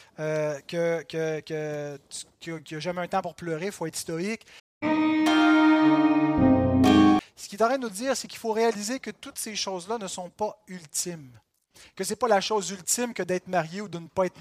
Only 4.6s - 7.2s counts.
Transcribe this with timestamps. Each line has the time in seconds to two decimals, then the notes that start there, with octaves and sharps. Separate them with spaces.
4.85 D#4
5.26 F4 G4 F5
5.83 D3
6.38 F#2 B2 A3 C4
6.84 G#3 D#4 F#4 G4 C#5